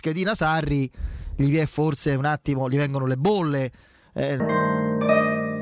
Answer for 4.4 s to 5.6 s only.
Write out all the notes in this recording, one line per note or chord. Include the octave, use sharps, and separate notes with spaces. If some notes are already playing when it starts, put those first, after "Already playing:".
Already playing: G2 D#3 A3 A#4
C5
D5
D#5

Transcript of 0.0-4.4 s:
schedina Sarri, gli forse un attimo, gli vengono le bolle eh,